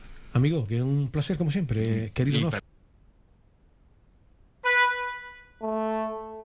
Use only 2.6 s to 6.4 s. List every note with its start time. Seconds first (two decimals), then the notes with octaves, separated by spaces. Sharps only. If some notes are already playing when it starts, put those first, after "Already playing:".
4.64 B4
5.62 A3